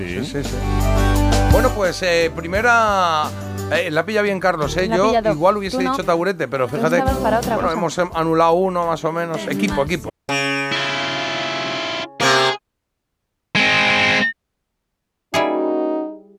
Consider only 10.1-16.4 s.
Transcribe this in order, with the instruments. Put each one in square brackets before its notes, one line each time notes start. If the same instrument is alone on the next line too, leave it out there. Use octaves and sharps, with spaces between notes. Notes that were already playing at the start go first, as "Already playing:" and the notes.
[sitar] C#3
[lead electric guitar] E4 F4
[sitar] C3 A#3 [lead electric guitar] G#4
[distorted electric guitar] G#3 C4
[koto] G3 E4 G#4 [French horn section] A#3 C#4 F#4 [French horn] D#4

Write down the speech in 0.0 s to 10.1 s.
Sí, sí, sí. Bueno, pues eh, primera. Eh, la pilla bien Carlos, ¿eh? La Yo igual hubiese Tú no. dicho taburete, pero fíjate. para otra bueno, cosa. hemos em, anulado uno más o menos. Equipo, equipo.